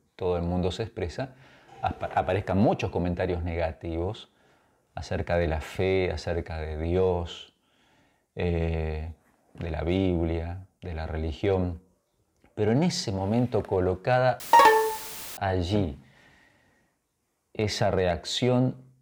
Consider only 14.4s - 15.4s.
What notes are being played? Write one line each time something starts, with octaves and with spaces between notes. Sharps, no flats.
A#5
C#5
A4